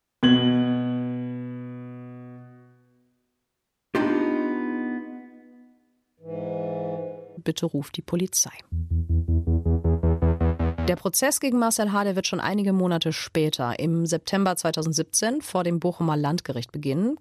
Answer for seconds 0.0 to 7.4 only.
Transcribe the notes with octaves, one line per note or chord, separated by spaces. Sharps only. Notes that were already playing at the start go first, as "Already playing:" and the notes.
B2 G#6 F#7
B3 D4 D#4 F4 G4
G#2 E3